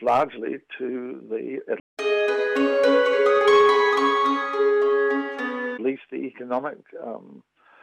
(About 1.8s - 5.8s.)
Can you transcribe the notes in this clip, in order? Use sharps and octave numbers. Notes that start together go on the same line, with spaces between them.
G#4 D#5
G#4 B4
C#4 C#5
C#4 B4
C#5
G#4
D#6
G#4
C#6
G#4 B5
D#6
C#4 C#6
C#4 D#6
G#4
C#4
C#4
B3